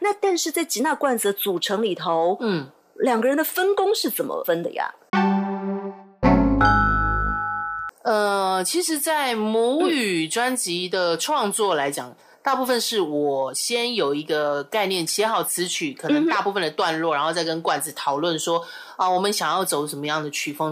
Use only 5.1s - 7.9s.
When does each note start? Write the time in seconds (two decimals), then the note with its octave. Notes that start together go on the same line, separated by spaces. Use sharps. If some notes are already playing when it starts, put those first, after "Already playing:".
5.13 G3 F#4 G4 A5
6.23 G#1 B2 F#3 A3 C4 C#4
6.61 G#2 G#5 E6 F#6 G6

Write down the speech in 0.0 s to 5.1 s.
那但是在吉娜罐子的组成里头，嗯，两个人的分工是怎么分的呀？